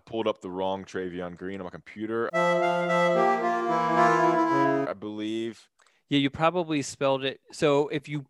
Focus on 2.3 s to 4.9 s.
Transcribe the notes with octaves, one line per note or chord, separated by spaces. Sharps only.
F3 E5
F3 F5
F3 E5
A#3 G4
A#3 F4
E3 E4
E4 F4
E4
E4
C#3